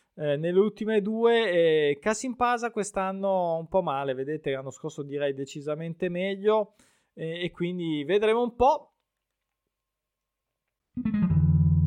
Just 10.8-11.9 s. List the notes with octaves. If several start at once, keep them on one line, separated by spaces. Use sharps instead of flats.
B3
A3
G#3
F3
F2 D3 E3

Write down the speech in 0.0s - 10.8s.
eh, nelle ultime due. Eh, Casimpasa quest'anno un po' male, vedete, l'anno scorso direi decisamente meglio eh, e quindi vedremo un po'.